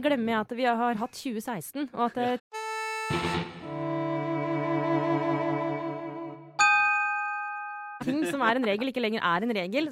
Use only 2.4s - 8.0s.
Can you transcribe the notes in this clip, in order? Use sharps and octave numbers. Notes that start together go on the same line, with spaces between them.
A4
E2 F3
D3 E4
G#5 D#6 G6 D#7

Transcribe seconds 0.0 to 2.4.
glemmer jeg at vi har hatt 2016, og at ja.